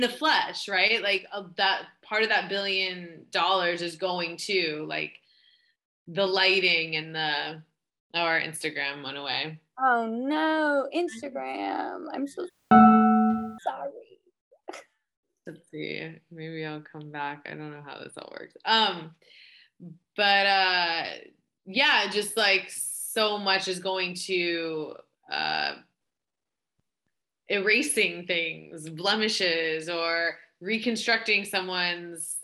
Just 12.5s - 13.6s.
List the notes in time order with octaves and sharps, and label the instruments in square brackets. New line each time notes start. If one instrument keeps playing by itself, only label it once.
[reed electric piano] A3 F#5 E6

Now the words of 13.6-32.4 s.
sorry Let's see. Maybe I'll come back. I don't know how this all works. Um, but uh yeah, just like so much is going to uh erasing things, blemishes, or reconstructing someone's